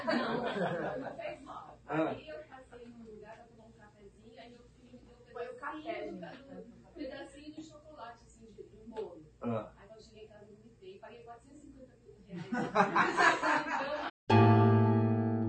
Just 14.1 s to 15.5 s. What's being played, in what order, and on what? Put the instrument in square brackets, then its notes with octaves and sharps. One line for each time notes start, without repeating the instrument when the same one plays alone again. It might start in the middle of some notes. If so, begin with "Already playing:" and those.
[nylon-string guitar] A2 A#3 G4 G#5 A5